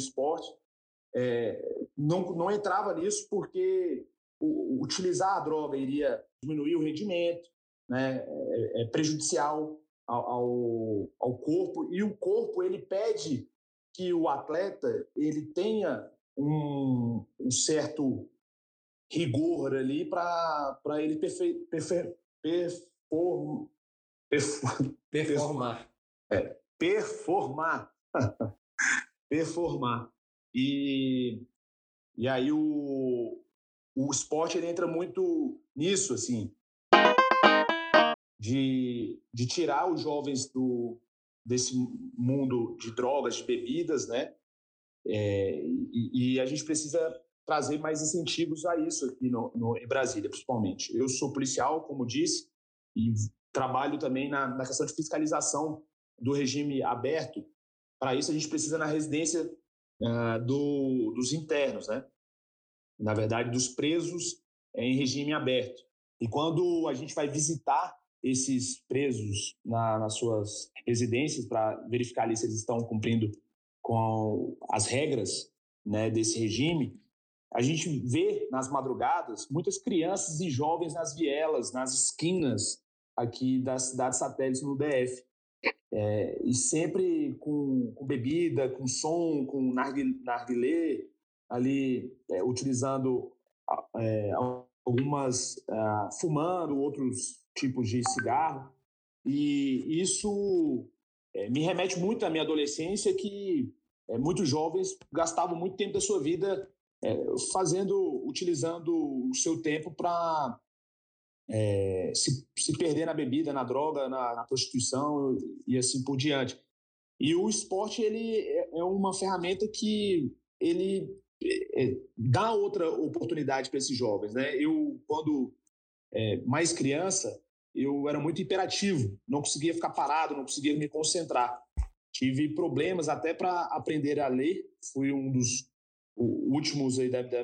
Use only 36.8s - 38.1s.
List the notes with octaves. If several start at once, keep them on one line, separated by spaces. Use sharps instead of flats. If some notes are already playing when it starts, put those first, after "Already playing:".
F3 G#3 C4 D#4 A#4
B4
C5
C5
G#3 C4 D#4 A#4
E4
D#3 G3 A#3 D#4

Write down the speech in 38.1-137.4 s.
de, de tirar os jovens do, desse mundo de drogas, de bebidas, né? É, e, e, a gente precisa trazer mais incentivos a isso aqui no, no, em Brasília, principalmente. Eu sou policial, como disse, e trabalho também na, na questão de fiscalização do regime aberto. Para isso, a gente precisa na residência uh, do, dos internos, né? Na verdade, dos presos em regime aberto. E quando a gente vai visitar esses presos na, nas suas residências para verificar ali se eles estão cumprindo com as regras né, desse regime, a gente vê nas madrugadas muitas crianças e jovens nas vielas, nas esquinas aqui das cidades satélites no DF. É, e sempre com, com, bebida, com som, com narguilé, ali é, utilizando é, algumas, uh, fumando outros tipos de cigarro. E isso é, me remete muito à minha adolescência, que é, muitos jovens gastavam muito tempo da sua vida é, fazendo, utilizando o seu tempo para é, se, se, perder na bebida, na droga, na, na, prostituição e assim por diante. E o esporte ele é, é uma ferramenta que ele é, dá outra oportunidade para esses jovens, né? Eu quando é, mais criança eu era muito imperativo, não conseguia ficar parado, não conseguia me concentrar. Tive problemas até para aprender a ler. Fui um dos últimos aí da, da,